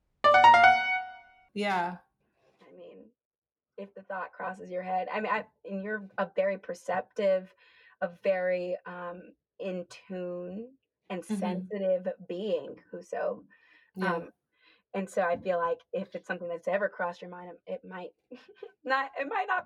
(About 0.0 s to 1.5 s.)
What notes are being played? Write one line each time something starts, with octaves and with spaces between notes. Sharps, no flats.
D5
F#5
A#5
F5
F#5